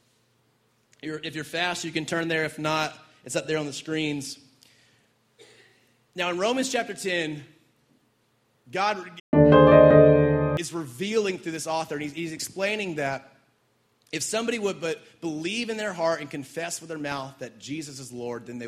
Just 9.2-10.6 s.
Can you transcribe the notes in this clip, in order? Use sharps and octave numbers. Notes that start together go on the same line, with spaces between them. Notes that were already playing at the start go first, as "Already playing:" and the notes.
D#2 D3 D4
G#4 C5
D5
C5 D#5
D3 C5 D#5